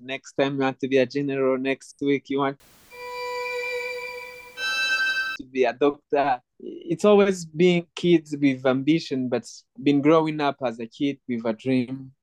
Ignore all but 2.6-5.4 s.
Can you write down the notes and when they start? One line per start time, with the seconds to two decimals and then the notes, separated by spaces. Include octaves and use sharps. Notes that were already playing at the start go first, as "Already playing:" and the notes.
2.95 B4 D7
4.59 E6 G6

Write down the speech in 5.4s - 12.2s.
to be a doctor. It's always been kids with ambition, but been growing up as a kid with a dream